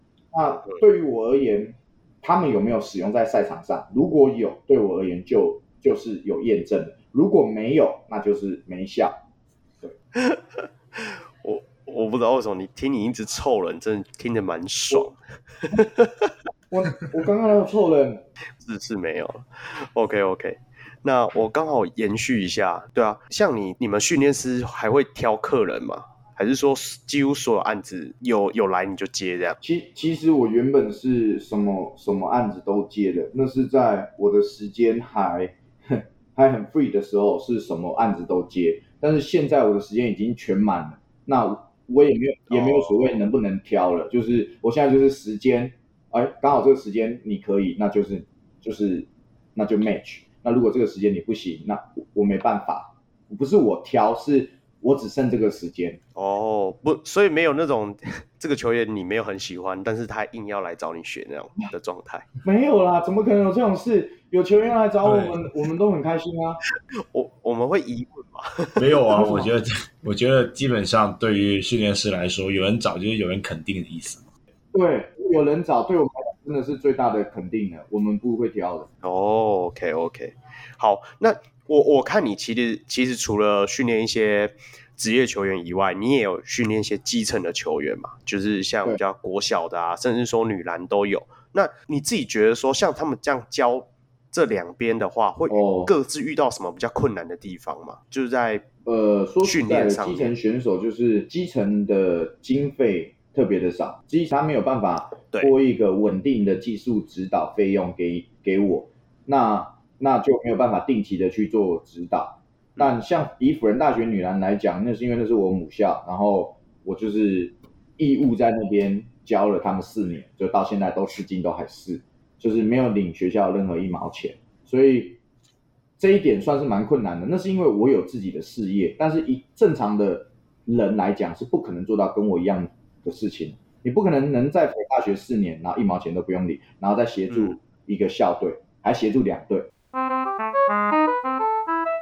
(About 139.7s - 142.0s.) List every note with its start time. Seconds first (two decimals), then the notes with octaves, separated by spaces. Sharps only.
139.94 C4
140.09 C4
140.26 G4
140.39 A3
140.54 C#5
140.69 G#3
140.92 D#4
141.07 B4
141.24 C4
141.39 A4
141.67 E4
141.86 E5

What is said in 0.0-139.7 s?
那对于我而言。他们有没有使用在赛场上？如果有，对我而言就就是有验证的；如果没有，那就是没效。对，我我不知道为什么你听你一直臭人，真的听得蛮爽。我我刚刚有臭人，是是没有。OK OK，那我刚好延续一下，对啊，像你你们训练师还会挑客人吗？还是说几乎所有案子有有来你就接这样？其其实我原本是什么什么案子都接的，那是在我的时间还 还很 free 的时候，是什么案子都接。但是现在我的时间已经全满了，那我也没有也没有所谓能不能挑了，就是我现在就是时间，哎，刚好这个时间你可以，那就是就是 那就 match。那如果这个时间你不行，那我没办法，不是我挑是。我只剩这个时间哦，不，所以没有那种这个球员你没有很喜欢，但是他硬要来找你学那种的状态。没有啦，怎么可能有这种事？有球员来找我们，我们都很开心啊。我我们会疑问吗？没有啊，我觉得我觉得基本上对于训练师来说，有人找就是有人肯定的意思。对，有人找对我们真的是最大的肯定了，我们不会挑的。哦，OK OK，好，那。我我看你其实其实除了训练一些职业球员以外，你也有训练一些基层的球员嘛，就是像比较国小的啊，甚至说女篮都有。那你自己觉得说，像他们这样教这两边的话，会各自遇到什么比较困难的地方吗？哦、就是在呃，说实在的，基层选手就是基层的经费特别的少，基层他没有办法拨一个稳定的技术指导费用给给我，那。那就没有办法定期的去做指导，但像以辅仁大学女篮来讲，那是因为那是我母校，然后我就是义务在那边教了他们四年，就到现在都至今都还是，就是没有领学校任何一毛钱，所以这一点算是蛮困难的。那是因为我有自己的事业，但是一正常的人来讲是不可能做到跟我一样的事情。你不可能能在大学四年，然后一毛钱都不用理，然后再协助一个校队，还协助两队。